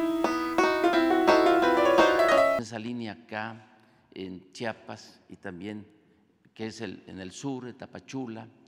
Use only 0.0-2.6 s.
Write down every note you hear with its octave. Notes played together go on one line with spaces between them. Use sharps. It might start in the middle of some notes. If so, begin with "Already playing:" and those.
Already playing: D#4 E4
B3
F#4
D#4
F4
C4 E4
F#4
D#4 E4 F#4 A4 C5
F4
C4 B4
D5
C#5
D#4 F#4 A4 C5
E5
C#4 D#5
E5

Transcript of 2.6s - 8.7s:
esa línea K en Chiapas y también que es el, en el sur de Tapachula,